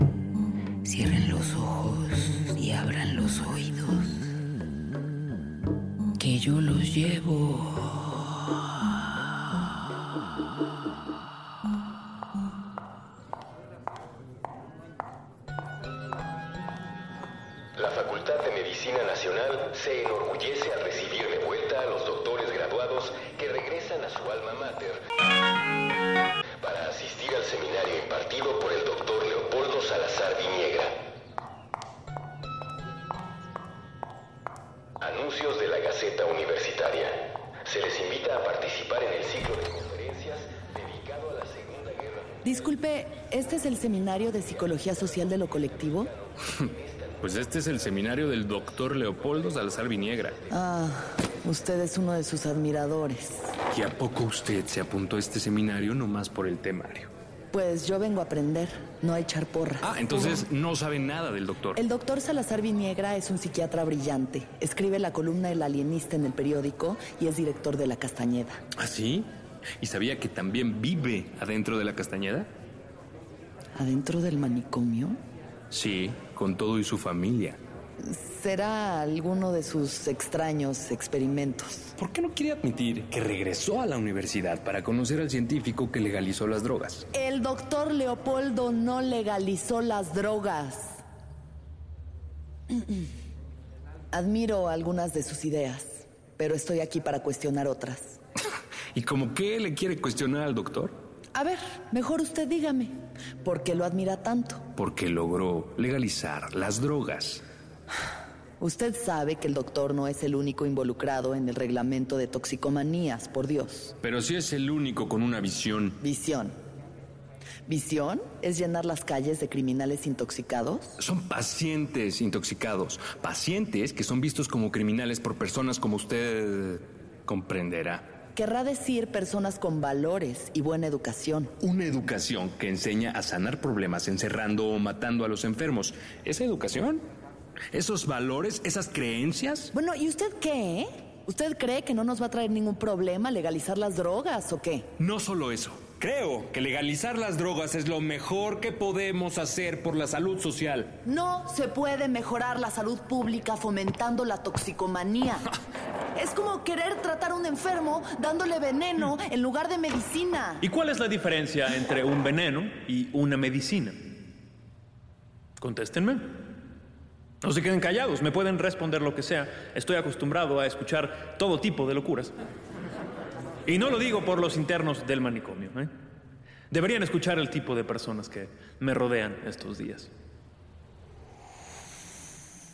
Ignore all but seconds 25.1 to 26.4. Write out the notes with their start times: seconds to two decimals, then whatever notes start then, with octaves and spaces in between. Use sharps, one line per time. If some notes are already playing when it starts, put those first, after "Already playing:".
Already playing: A#4
25.19 F#3 A#3 C#4 D#5
25.30 C#5
25.42 A#4
25.55 D#3 G#3 C#4 G#4
25.90 F#3 C#4 A#4
26.16 F#4
26.24 D#3 A#3 G#4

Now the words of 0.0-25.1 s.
Cierren los ojos y abran los oídos. Que yo los llevo.